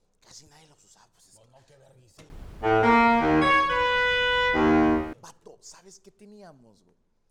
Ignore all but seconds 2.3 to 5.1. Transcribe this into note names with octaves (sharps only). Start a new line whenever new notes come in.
A2
A#3
D#2
C#5
B4
D#2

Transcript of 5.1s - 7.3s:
Vato, ¿sabes qué teníamos, güey?